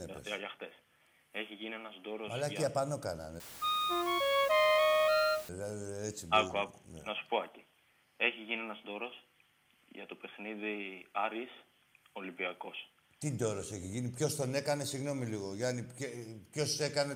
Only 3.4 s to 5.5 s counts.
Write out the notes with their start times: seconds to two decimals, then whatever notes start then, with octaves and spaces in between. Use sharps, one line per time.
3.62 D#6
3.90 F4
4.06 C#6
4.20 C#5
4.49 D#5 C6
4.79 C#6
5.08 F6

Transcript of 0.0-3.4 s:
για, πες. για χτες. Έχει γίνει ένας δώρος. Αλλά και απάνω κάνανε.